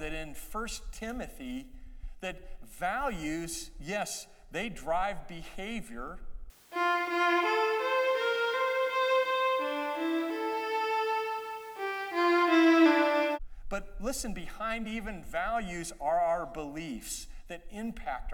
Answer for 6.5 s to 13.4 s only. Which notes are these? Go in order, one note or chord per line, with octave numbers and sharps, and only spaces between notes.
F4
F4
A4
C5
A#4
C5
C5
C5
D4
E4
A4
G4
F4
E4
D4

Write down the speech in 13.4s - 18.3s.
but listen, behind even values are our beliefs that impact